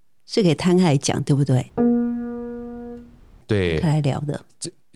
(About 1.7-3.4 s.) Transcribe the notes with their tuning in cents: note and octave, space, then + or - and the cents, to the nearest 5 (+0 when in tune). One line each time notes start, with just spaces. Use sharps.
A#3 +40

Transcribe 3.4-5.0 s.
对，摊开来聊的。这